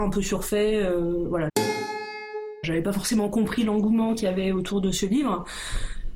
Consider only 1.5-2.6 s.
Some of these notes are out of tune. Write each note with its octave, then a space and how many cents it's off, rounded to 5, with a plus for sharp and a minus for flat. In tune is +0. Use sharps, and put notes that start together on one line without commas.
G#4 +45 G#5 +15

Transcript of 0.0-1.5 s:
un peu surfait. Euh, voilà,